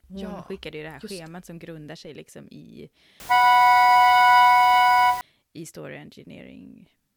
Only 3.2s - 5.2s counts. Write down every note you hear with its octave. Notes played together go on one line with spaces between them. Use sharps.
F#5 B5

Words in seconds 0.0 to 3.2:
Hon Ja, skickade ju det här just schemat som grundar sig liksom i,